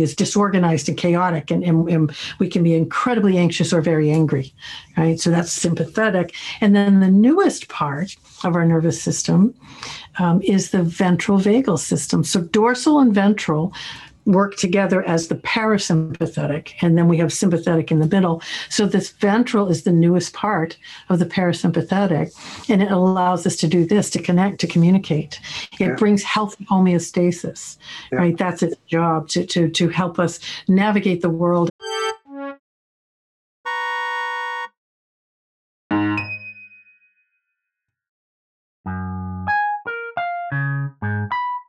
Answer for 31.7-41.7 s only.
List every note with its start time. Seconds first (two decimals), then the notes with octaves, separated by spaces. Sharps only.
31.82 G4 A4 G6
32.28 C#4
33.66 B4 A#5 C#6
35.91 G#2
36.17 D#7
38.86 F#2
39.48 G#5
39.87 A#4
40.17 F5
40.52 C#3
41.02 G#2
41.32 B5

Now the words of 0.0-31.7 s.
is disorganized and chaotic and, and, and we can be incredibly anxious or very angry right? So that's sympathetic. And then the newest part of our nervous system um, is the ventral vagal system. So dorsal and ventral work together as the parasympathetic, and then we have sympathetic in the middle. So this ventral is the newest part of the parasympathetic, and it allows us to do this to connect, to communicate. It yeah. brings healthy homeostasis, yeah. right? That's its job to, to to help us navigate the world